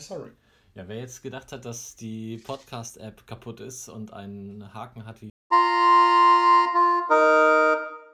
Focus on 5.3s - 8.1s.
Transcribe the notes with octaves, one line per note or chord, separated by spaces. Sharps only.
F4 A#5 C6
F4
D#4 A#4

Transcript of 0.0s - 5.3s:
sorry. Ja, wer jetzt gedacht hat, dass die Podcast-App kaputt ist und einen Haken hat wie